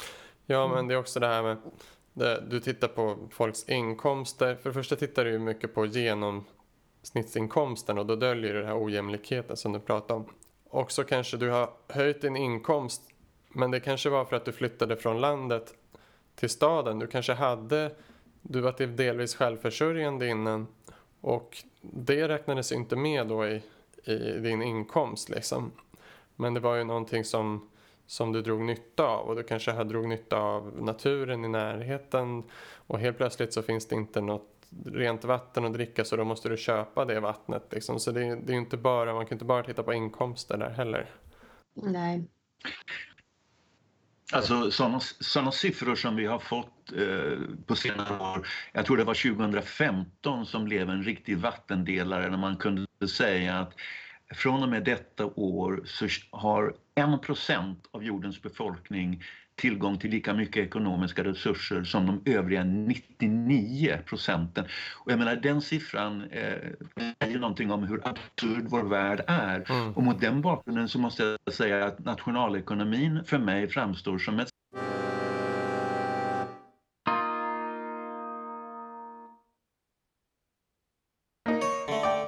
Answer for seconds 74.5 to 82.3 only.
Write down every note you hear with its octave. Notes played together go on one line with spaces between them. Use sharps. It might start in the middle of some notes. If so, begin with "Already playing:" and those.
G2 B2 G#3 C4 G4
A#3 D#4 F4
A#3 D#4
C#5
D3 A3
D5 G5